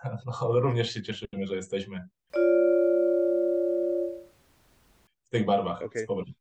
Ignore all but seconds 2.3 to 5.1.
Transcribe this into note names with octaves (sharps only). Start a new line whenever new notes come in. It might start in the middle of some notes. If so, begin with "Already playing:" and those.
F4 C#5 D5